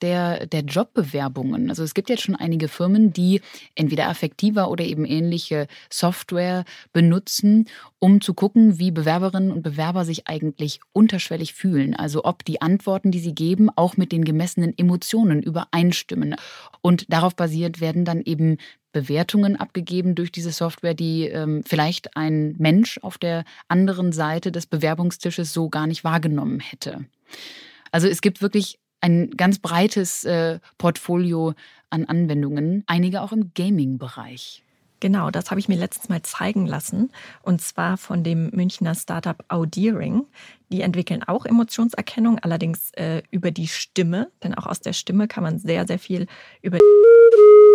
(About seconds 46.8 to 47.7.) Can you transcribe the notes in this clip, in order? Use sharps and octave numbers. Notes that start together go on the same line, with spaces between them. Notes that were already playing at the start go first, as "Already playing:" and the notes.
Already playing: G#4
A#4
A#4
G#4